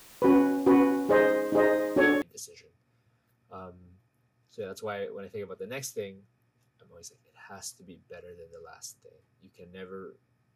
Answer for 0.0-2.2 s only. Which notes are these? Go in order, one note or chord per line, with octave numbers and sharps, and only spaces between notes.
C#4 F#4 B4
C#4 F#4 B4
D#4 G#4 C5 D#5
D#4 G#4 C5 D#5
D4 F#4 A4 C#5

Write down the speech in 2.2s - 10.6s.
decision. Um, so that's why when I think about the next thing, I'm always like, it has to be better than the last thing. You can never